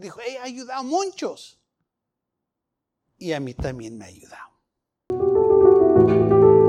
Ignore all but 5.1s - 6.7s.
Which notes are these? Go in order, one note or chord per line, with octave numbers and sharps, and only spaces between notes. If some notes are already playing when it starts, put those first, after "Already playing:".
Already playing: B2 F#4
G4
A4
G4
G4
F#4
E4
A2 E3 F#4
G4
G4
G4
A4